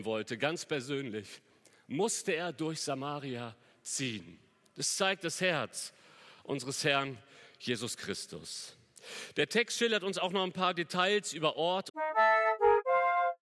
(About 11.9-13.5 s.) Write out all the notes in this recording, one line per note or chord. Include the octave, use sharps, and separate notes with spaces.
D#4
A4 E5 E6
G#4 A#4
C5 F5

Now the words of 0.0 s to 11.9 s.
wollte, ganz persönlich, musste er durch Samaria ziehen. Das zeigt das Herz unseres Herrn Jesus Christus. Der Text schildert uns auch noch ein paar Details über Ort